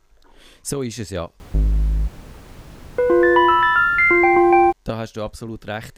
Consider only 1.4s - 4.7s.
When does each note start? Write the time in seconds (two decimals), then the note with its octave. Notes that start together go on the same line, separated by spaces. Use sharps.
1.54 G#1
2.98 B4
3.10 F4
3.23 A6
3.36 B5
3.48 E6
3.63 A6
3.76 F6
3.98 C7
4.10 F4
4.23 G5
4.36 F4
4.53 G5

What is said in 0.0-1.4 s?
So ist es ja.